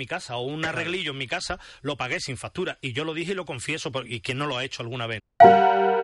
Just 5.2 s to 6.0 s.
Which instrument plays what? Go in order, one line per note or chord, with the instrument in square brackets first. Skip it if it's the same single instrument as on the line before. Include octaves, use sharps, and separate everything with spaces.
[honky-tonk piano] G3 A#4 F#5 [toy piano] F5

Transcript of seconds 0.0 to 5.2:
mi casa o un arreglillo en mi casa, lo pagué sin factura. Y yo lo dije y lo confieso, y quien no lo ha hecho alguna vez,